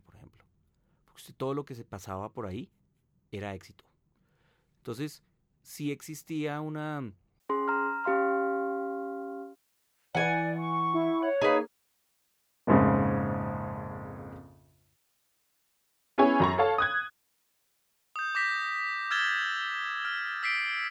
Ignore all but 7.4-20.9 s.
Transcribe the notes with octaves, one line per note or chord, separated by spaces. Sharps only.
C#4 G#4 C6
A#5 F6
C#4 G4 F5 C6 F6
E3 D5 F#5 G#5
C#6
E4
C#5 F#5
A#3 D#4 G#4 B4
A#1 F2 G#2 C#3 G#3
B3 C#4 E4 G#4 C#5 G#5
F#2 A#5 C#6
A4 C#5 F5 A5
D#6 F#6 G#6
D#6 G6
D6 G6 A#6 B6
E6 F6 G#6 A6 E7 G7
F6
E6 B6 C7 D7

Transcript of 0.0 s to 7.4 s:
por ejemplo. Porque todo lo que se pasaba por ahí era éxito. Entonces, sí existía una,